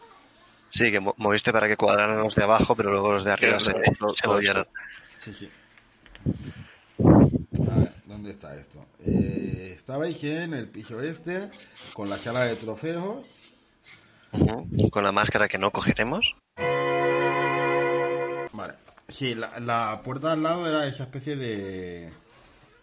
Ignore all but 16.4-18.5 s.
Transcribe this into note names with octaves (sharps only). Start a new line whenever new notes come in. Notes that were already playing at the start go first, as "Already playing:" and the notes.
C#3 F4 B4